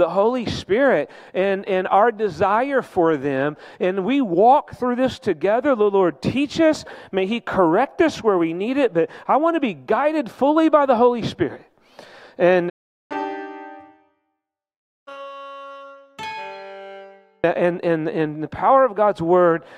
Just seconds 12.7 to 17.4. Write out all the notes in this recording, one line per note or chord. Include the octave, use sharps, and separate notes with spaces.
D4 D#4 G4 A5
C#4
A4 G#5
G3